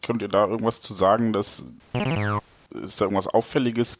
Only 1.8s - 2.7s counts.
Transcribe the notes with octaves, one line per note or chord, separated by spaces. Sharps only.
B2
G#3
C3
E3
G#2